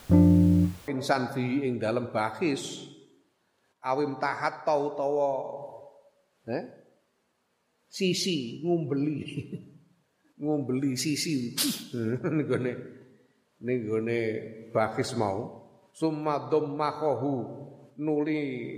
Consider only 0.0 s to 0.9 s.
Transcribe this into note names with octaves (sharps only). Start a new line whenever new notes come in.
F#2 F3 D4